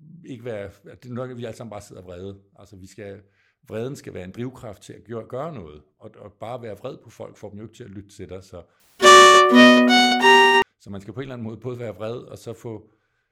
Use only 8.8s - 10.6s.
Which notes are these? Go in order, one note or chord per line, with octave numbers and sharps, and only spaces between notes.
F#4 D5
B3 D#5
F#5
G4 A#5